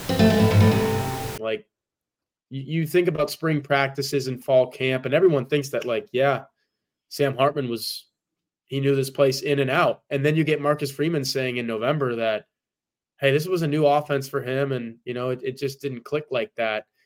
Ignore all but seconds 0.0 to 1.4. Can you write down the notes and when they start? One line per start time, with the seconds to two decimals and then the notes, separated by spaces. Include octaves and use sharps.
0.09 C4
0.19 A3
0.30 G#3
0.40 A2
0.51 G#2
0.60 A2
0.71 C3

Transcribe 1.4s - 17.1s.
Like, you, you think about spring practices and fall camp, and everyone thinks that, like, yeah, Sam Hartman was he knew this place in and out. And then you get Marcus Freeman saying in November that, hey, this was a new offense for him. And, you know, it, it just didn't click like that.